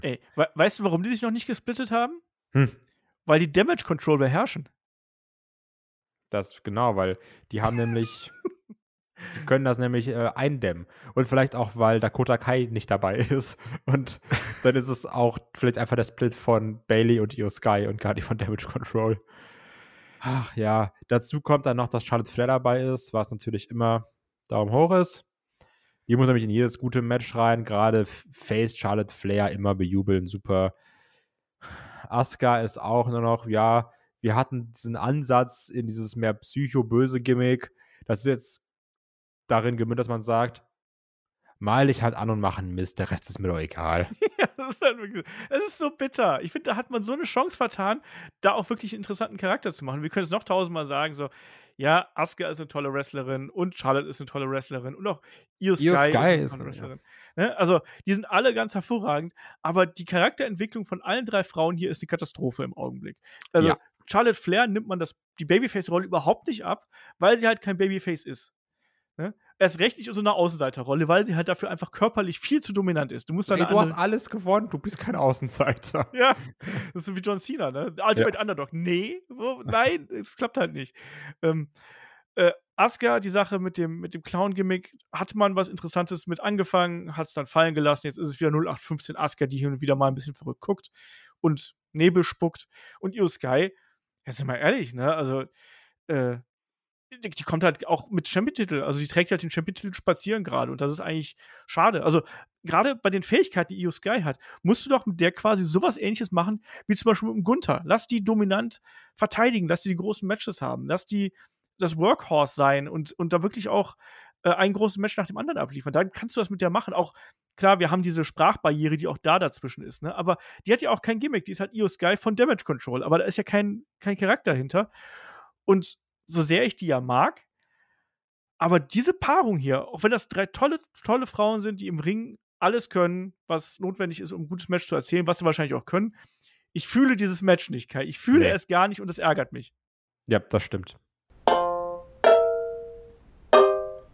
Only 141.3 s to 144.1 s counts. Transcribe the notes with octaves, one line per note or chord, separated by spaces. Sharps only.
F3
A#4 E5
G4 C5 D#5